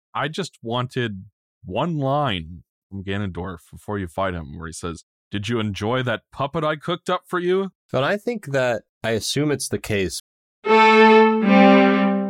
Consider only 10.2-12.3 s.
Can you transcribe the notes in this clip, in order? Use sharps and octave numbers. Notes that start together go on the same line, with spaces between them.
A3 A4
G3 C4